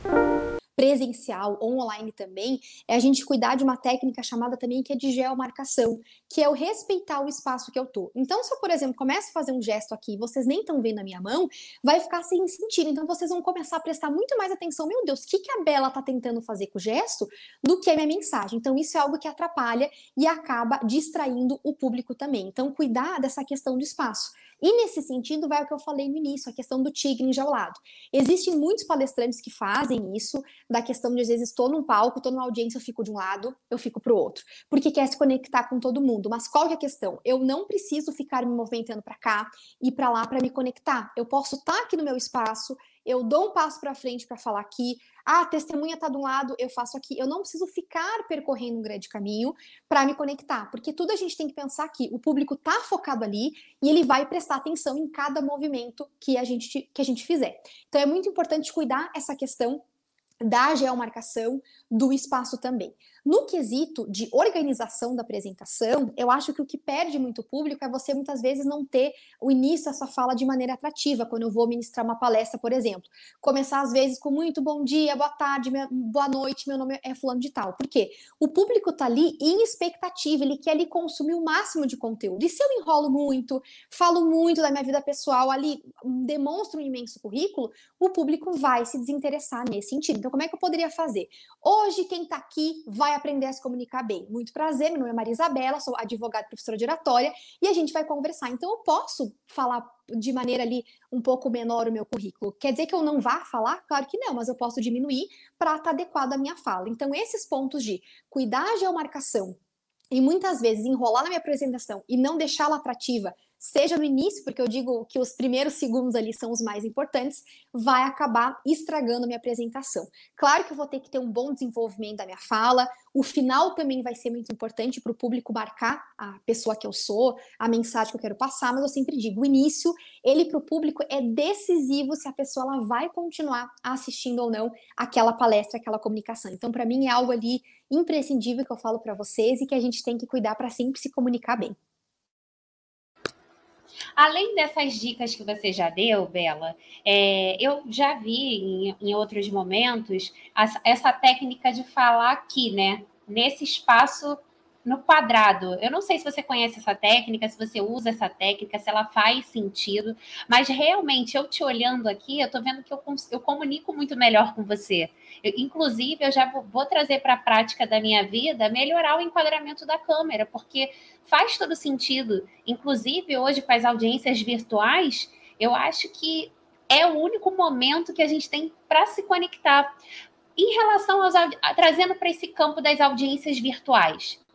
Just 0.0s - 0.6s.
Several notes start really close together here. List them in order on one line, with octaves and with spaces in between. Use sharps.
G4 F4 D4 A#4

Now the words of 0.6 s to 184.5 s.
presencial online também, é a gente cuidar de uma técnica chamada também que é de geomarcação, que é o respeitar o espaço que eu tô. Então, se eu, por exemplo, começo a fazer um gesto aqui, vocês nem estão vendo a minha mão, vai ficar sem sentido. Então, vocês vão começar a prestar muito mais atenção. Meu Deus, o que, que a Bela tá tentando fazer com o gesto do que a minha mensagem? Então, isso é algo que atrapalha e acaba distraindo o público também. Então, cuidar dessa questão do espaço. E nesse sentido, vai o que eu falei no início, a questão do tigre enjaulado. Existem muitos palestrantes que fazem isso, da questão de às vezes estou num palco, estou numa audiência, eu fico de um lado, eu fico para o outro, porque quer se conectar com todo mundo. Mas qual que é a questão? Eu não preciso ficar me movimentando para cá e para lá para me conectar. Eu posso estar tá aqui no meu espaço, eu dou um passo para frente para falar aqui. Ah, a testemunha está de um lado, eu faço aqui. Eu não preciso ficar percorrendo um grande caminho para me conectar, porque tudo a gente tem que pensar aqui. O público está focado ali e ele vai prestar atenção em cada movimento que a gente que a gente fizer. Então é muito importante cuidar essa questão da geomarcação do espaço também. No quesito de organização da apresentação, eu acho que o que perde muito público é você muitas vezes não ter o início da sua fala de maneira atrativa, quando eu vou ministrar uma palestra, por exemplo. Começar às vezes com muito bom dia, boa tarde, boa noite, meu nome é fulano de tal. Por quê? O público tá ali em expectativa, ele quer ali consumir o máximo de conteúdo. E se eu enrolo muito, falo muito da minha vida pessoal ali, demonstro um imenso currículo, o público vai se desinteressar nesse sentido. Então, como é que eu poderia fazer? Hoje, quem tá aqui vai aprender a se comunicar bem. Muito prazer, meu nome é Maria Isabela, sou advogada professora de oratória e a gente vai conversar. Então, eu posso falar de maneira ali um pouco menor o meu currículo. Quer dizer que eu não vá falar? Claro que não, mas eu posso diminuir para estar tá adequado à minha fala. Então, esses pontos de cuidar a geomarcação e muitas vezes enrolar na minha apresentação e não deixá-la atrativa seja no início, porque eu digo que os primeiros segundos ali são os mais importantes, vai acabar estragando a minha apresentação. Claro que eu vou ter que ter um bom desenvolvimento da minha fala, o final também vai ser muito importante para o público marcar a pessoa que eu sou, a mensagem que eu quero passar, mas eu sempre digo, o início, ele para o público é decisivo se a pessoa ela vai continuar assistindo ou não aquela palestra, aquela comunicação. Então, para mim é algo ali imprescindível que eu falo para vocês e que a gente tem que cuidar para sempre se comunicar bem. Além dessas dicas que você já deu, Bela, é, eu já vi em, em outros momentos essa técnica de falar aqui, né? Nesse espaço no quadrado. Eu não sei se você conhece essa técnica, se você usa essa técnica, se ela faz sentido, mas realmente eu te olhando aqui, eu estou vendo que eu, eu comunico muito melhor com você. Eu, inclusive, eu já vou, vou trazer para a prática da minha vida melhorar o enquadramento da câmera, porque faz todo sentido. Inclusive, hoje, com as audiências virtuais, eu acho que é o único momento que a gente tem para se conectar. Em relação aos trazendo para esse campo das audiências virtuais,